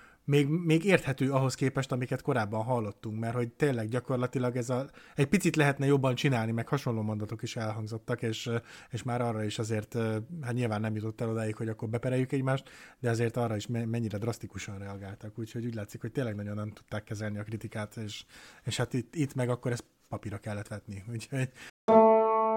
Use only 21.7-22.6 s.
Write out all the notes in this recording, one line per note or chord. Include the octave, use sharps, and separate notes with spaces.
A3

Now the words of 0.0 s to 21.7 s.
még, még érthető ahhoz képest, amiket korábban hallottunk, mert hogy tényleg gyakorlatilag ez a, egy picit lehetne jobban csinálni, meg hasonló mondatok is elhangzottak, és, és már arra is azért, hát nyilván nem jutott el odáig, hogy akkor bepereljük egymást, de azért arra is mennyire drasztikusan reagáltak, úgyhogy úgy látszik, hogy tényleg nagyon nem tudták kezelni a kritikát, és, és hát itt, itt meg akkor ezt papírra kellett vetni, úgyhogy,